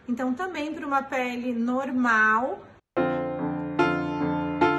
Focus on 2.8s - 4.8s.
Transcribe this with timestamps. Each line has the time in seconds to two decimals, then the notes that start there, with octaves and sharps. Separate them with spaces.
2.97 F2 D3 C4 F4
3.39 F2 D3
3.79 F2 D3 F4 A4
4.20 F2 D3
4.61 D3 F4 A4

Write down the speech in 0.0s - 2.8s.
Então, também para uma pele normal,